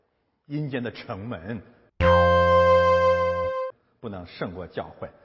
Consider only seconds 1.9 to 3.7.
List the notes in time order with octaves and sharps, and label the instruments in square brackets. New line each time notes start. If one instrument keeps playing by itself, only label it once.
[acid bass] F2 [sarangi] C5